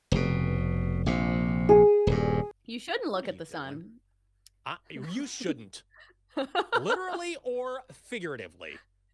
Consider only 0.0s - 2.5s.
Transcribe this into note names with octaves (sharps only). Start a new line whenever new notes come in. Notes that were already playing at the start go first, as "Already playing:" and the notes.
F1 B2
A#1 C3
G#4
D#1 G2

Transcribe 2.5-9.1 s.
You shouldn't look at the doing? sun. I, you shouldn't. Literally or figuratively.